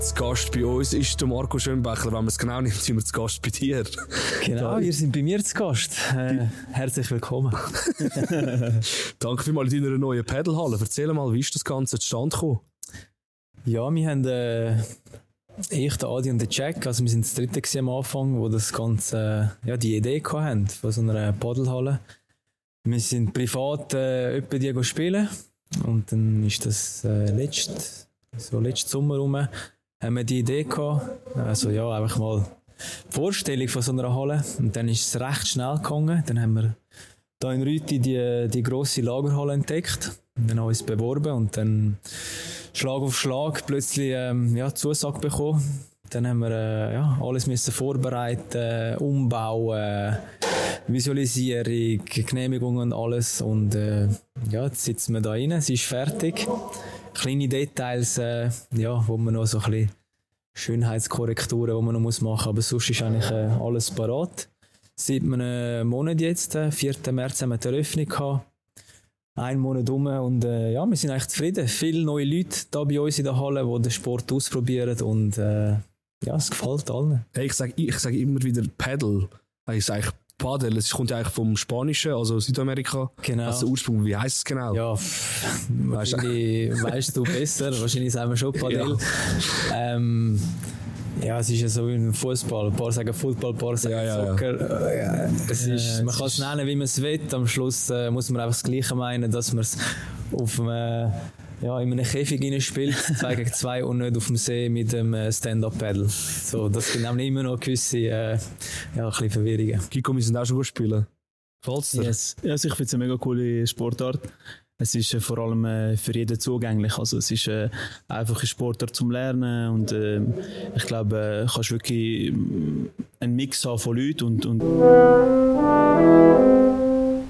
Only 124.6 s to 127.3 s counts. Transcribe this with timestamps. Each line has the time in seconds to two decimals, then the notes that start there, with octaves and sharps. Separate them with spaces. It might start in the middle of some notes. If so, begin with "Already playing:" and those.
Already playing: C3 E3
124.78 B3 B4
125.17 C4
125.55 B2 D3 G#3 B3 D4
125.93 E3 E4
126.32 C4
126.70 C4